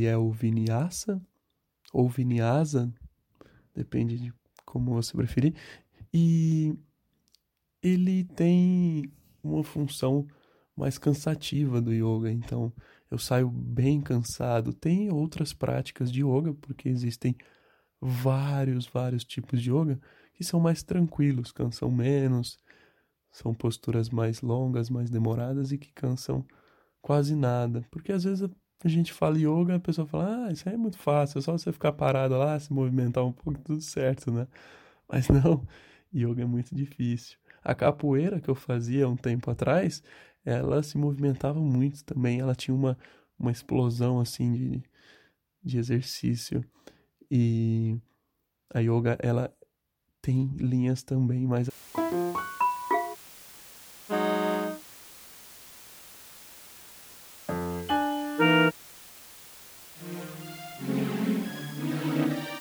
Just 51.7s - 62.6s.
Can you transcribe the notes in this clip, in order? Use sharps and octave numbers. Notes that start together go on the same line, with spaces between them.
E4 B5
F3
C#6 F#6
B5
F4 G#4 F5
F#3 G#3 D#4
F2
D4 G#5 F#7
E3 A#3 D#4 A#4
D#3 F3
F5
C#3 F#3 G#3 A3 C4
D3 G#6
D3 D#3 B3 C#4 D#4 E4
D5 G5 A#5